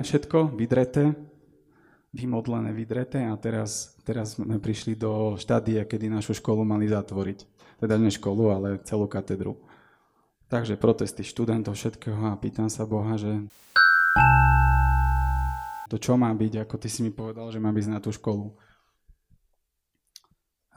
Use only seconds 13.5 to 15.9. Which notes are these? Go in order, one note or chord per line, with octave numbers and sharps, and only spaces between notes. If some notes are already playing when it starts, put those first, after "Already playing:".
E6 F#6 G6
C2 G#5 A5 E7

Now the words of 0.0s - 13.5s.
všetko, vydreté, vymodlené, vydreté a teraz, teraz sme prišli do štádia, kedy našu školu mali zatvoriť. Teda nie školu, ale celú katedru. Takže protesty študentov všetkého a pýtam sa Boha, že